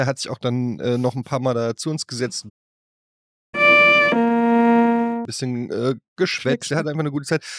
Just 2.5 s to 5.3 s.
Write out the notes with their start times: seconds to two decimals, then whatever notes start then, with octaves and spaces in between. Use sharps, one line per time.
3.57 D5
4.16 A#3